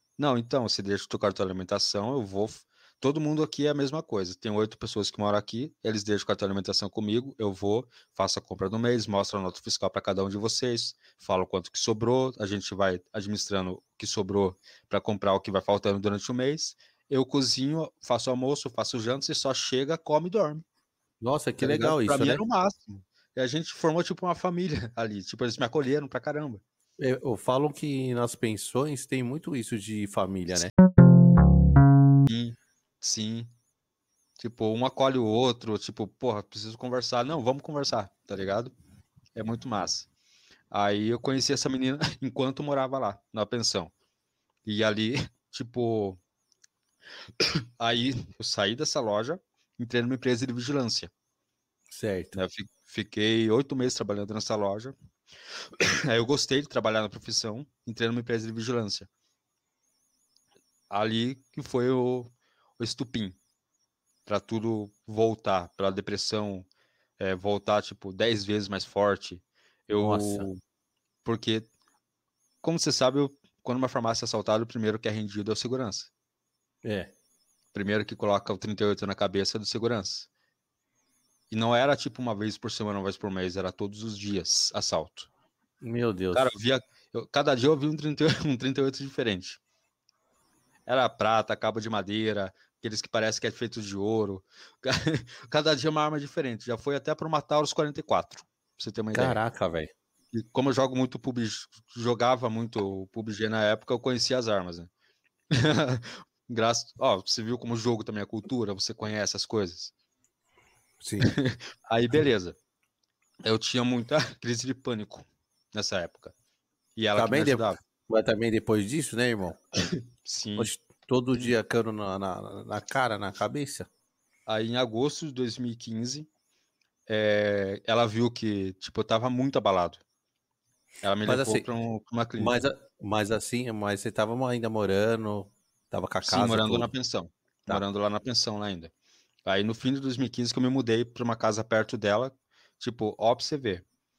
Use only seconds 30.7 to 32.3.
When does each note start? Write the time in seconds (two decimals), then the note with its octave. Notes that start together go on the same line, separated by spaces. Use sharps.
30.78 F#3
30.98 C3 F3
31.37 C#2
31.76 C#3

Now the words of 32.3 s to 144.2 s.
Sim, sim. Tipo, um acolhe o outro, tipo, porra, preciso conversar. Não, vamos conversar, tá ligado? É muito massa. Aí eu conheci essa menina enquanto morava lá, na pensão. E ali, tipo. Aí eu saí dessa loja, entrei numa empresa de vigilância. Certo. Né, fiquei oito meses trabalhando nessa loja. Aí eu gostei de trabalhar na profissão, entrei numa empresa de vigilância. Ali que foi o, o estupim para tudo voltar, para a depressão é, voltar tipo dez vezes mais forte. Eu Nossa. porque como você sabe, eu, quando uma farmácia é assaltada, o primeiro que é rendido é o segurança. É. Primeiro que coloca o 38 na cabeça é do segurança. E não era tipo uma vez por semana, uma vez por mês, era todos os dias assalto. Meu Deus. Cara, eu via, eu, cada dia eu vi um 38, um 38 diferente. Era prata, cabo de madeira, aqueles que parecem que é feito de ouro. Cada dia uma arma diferente. Já foi até pro matar os 44, pra você ter uma ideia. Caraca, velho. Como eu jogo muito PUBG, jogava muito PUBG na época, eu conhecia as armas, né? Graças, ó, você viu como o jogo também é cultura, você conhece as coisas. Sim. Aí, beleza. Eu tinha muita crise de pânico nessa época. E ela que me ajudava. Mas também depois disso, né, irmão? Sim. todo dia cano na, na, na, cara, na cabeça. Aí, em agosto de 2015, é, ela viu que, tipo, eu tava muito abalado. Ela me mas levou assim, pra, um, pra, uma clínica. Mas, mas assim, mas você tava ainda morando, tava com a casa. Sim, morando tudo. na pensão. Tá. Morando lá na pensão lá ainda. Aí no fim de 2015 que eu me mudei para uma casa perto dela, tipo, ó pra você ver.